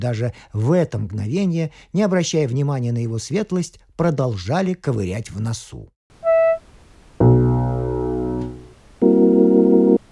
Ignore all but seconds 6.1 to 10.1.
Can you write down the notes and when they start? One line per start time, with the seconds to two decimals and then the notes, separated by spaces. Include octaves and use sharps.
6.25 E5
7.20 B1
9.02 G3 A#3 C4 E4 F#4 A#4